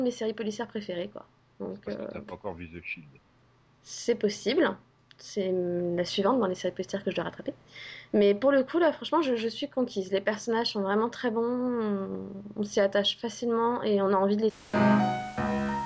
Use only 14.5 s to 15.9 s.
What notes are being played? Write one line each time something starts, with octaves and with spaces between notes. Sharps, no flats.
G#2 C3 F#3 G#3
F#5
C#2
A#5